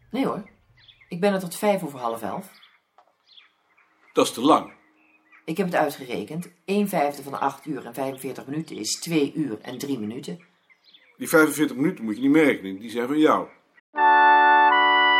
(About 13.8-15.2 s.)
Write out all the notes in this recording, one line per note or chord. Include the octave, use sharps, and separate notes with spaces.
A3 D4 F#4 A5
B5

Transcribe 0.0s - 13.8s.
Nee hoor, ik ben er tot vijf over half elf. Dat is te lang. Ik heb het uitgerekend. 1 vijfde van 8 uur en 45 minuten is 2 uur en 3 minuten. Die 45 minuten moet je niet merken, die zijn van jou.